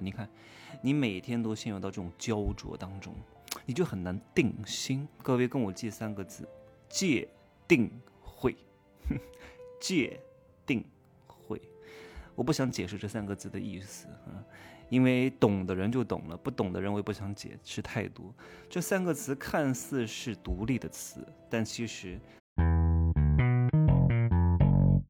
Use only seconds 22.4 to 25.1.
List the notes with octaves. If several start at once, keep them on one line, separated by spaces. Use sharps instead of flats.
E2
D2
B2
D#3
F1
A#2
F2
F#1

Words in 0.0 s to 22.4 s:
你看，你每天都陷入到这种焦灼当中，你就很难定心。各位跟我记三个字：戒定慧。戒定慧。我不想解释这三个字的意思啊，因为懂的人就懂了，不懂的人我也不想解释太多。这三个词看似是独立的词，但其实。